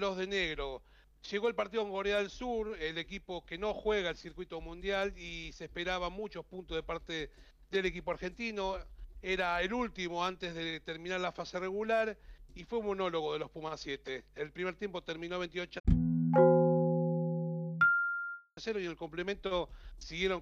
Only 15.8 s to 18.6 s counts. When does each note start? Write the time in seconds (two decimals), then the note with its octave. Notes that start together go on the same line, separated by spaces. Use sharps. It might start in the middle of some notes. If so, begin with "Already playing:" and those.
15.88 E3 B3
16.34 F#4 C5 G#5
17.81 F6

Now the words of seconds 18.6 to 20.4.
a 0 y en el complemento siguieron